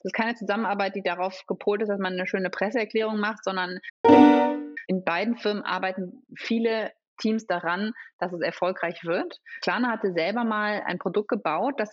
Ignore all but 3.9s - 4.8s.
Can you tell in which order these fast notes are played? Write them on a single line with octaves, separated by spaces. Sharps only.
A#4 D4 B3